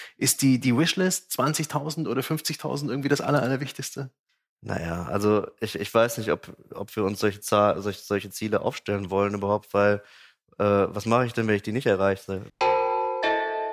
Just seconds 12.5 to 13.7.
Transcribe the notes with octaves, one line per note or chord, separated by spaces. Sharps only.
F#4 A#4 C5 G5 A5 B5
E4 A4 D#5 E5 A5 A6